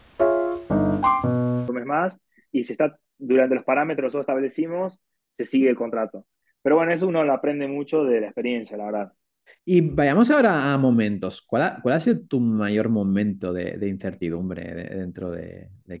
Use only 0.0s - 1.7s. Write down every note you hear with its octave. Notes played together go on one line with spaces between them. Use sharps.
F4 G#4 C#5 E5
G1 D#4
G5 C6 D6
B2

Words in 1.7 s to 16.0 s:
un mes más. Y si está durante los parámetros que nosotros establecimos, se sigue el contrato. Pero bueno, eso uno lo aprende mucho de la experiencia, la verdad. Y vayamos ahora a momentos. ¿Cuál ha, cuál ha sido tu mayor momento de, de incertidumbre de- dentro de, de